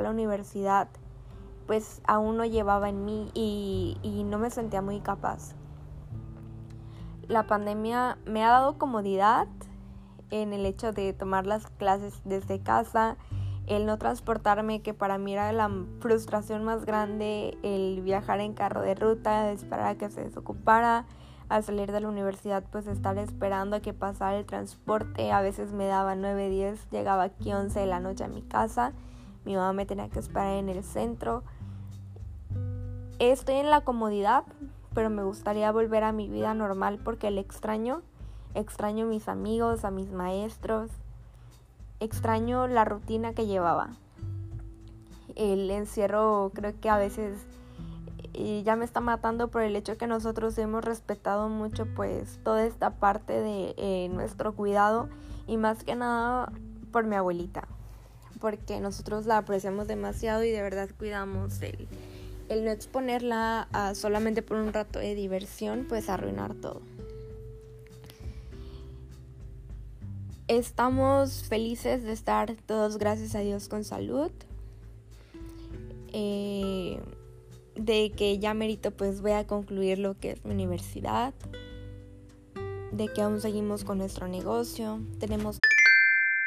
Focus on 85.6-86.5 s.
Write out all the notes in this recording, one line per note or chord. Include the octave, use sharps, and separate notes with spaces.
A6
D7
C7
G6